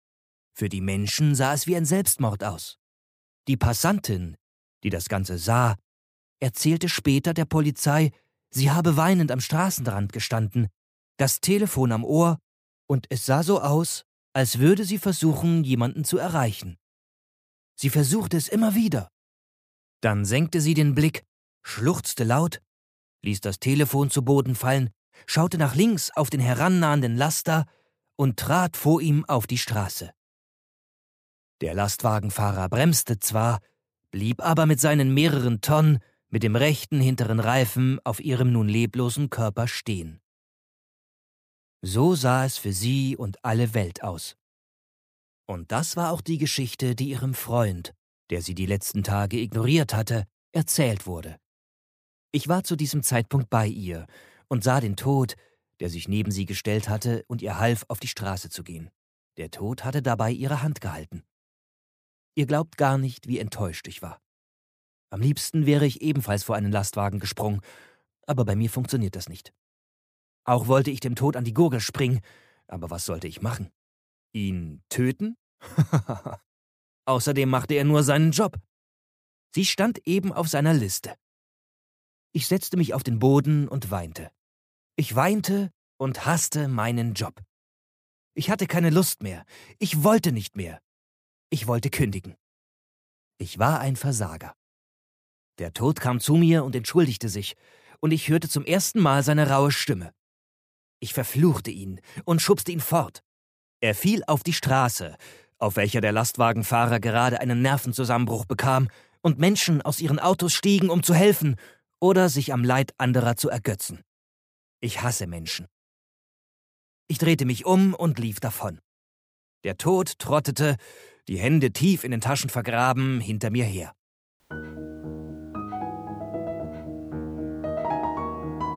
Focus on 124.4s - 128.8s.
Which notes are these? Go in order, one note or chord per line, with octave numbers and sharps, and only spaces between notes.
D#2 F#6
D#3
D#2
D#3
G#2 D#6
F#5
E3 G#5
G#2 G#5
E5
E3 E5
E5
D#2 E5
D#3
D#2
D#3
D#2 D#5
E5
A#5
D#3 G#5
A#5
D#2 C#6
D#3
B5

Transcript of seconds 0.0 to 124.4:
Für die Menschen sah es wie ein Selbstmord aus. Die Passantin, die das Ganze sah, erzählte später der Polizei, sie habe weinend am Straßenrand gestanden, das Telefon am Ohr, und es sah so aus, als würde sie versuchen, jemanden zu erreichen. Sie versuchte es immer wieder. Dann senkte sie den Blick, schluchzte laut, ließ das Telefon zu Boden fallen, schaute nach links auf den herannahenden Laster und trat vor ihm auf die Straße. Der Lastwagenfahrer bremste zwar, blieb aber mit seinen mehreren Tonnen mit dem rechten hinteren Reifen auf ihrem nun leblosen Körper stehen. So sah es für sie und alle Welt aus. Und das war auch die Geschichte, die ihrem Freund, der sie die letzten Tage ignoriert hatte, erzählt wurde. Ich war zu diesem Zeitpunkt bei ihr und sah den Tod, der sich neben sie gestellt hatte und ihr half, auf die Straße zu gehen. Der Tod hatte dabei ihre Hand gehalten. Ihr glaubt gar nicht, wie enttäuscht ich war. Am liebsten wäre ich ebenfalls vor einen Lastwagen gesprungen, aber bei mir funktioniert das nicht. Auch wollte ich dem Tod an die Gurgel springen, aber was sollte ich machen? Ihn töten? Außerdem machte er nur seinen Job. Sie stand eben auf seiner Liste. Ich setzte mich auf den Boden und weinte. Ich weinte und hasste meinen Job. Ich hatte keine Lust mehr. Ich wollte nicht mehr. Ich wollte kündigen. Ich war ein Versager. Der Tod kam zu mir und entschuldigte sich, und ich hörte zum ersten Mal seine raue Stimme. Ich verfluchte ihn und schubste ihn fort. Er fiel auf die Straße, auf welcher der Lastwagenfahrer gerade einen Nervenzusammenbruch bekam und Menschen aus ihren Autos stiegen, um zu helfen oder sich am Leid anderer zu ergötzen. Ich hasse Menschen. Ich drehte mich um und lief davon. Der Tod trottete, die Hände tief in den Taschen vergraben, hinter mir her.